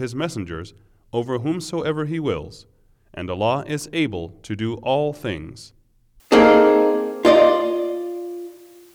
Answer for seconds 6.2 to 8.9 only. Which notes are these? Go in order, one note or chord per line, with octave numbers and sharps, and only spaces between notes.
A#3 C4 D#4 G#4 A4
F4 D5 D#5